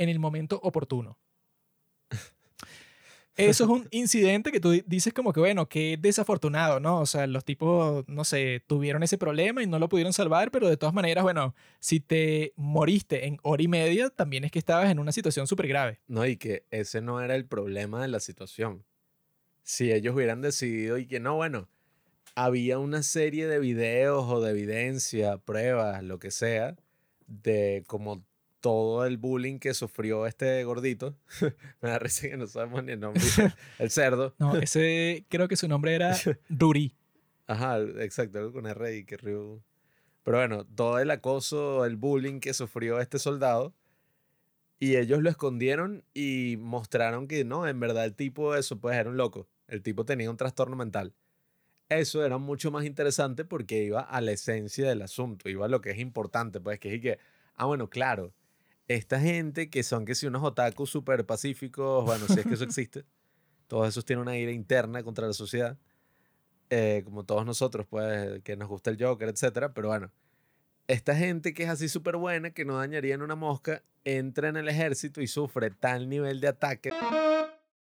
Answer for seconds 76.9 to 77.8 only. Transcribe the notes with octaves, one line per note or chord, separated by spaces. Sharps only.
E4
A#3
D#4